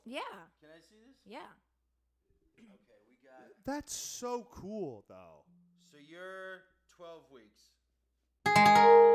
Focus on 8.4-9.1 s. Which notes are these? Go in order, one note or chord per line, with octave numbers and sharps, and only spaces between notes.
G#4
G#3
G#4
A#4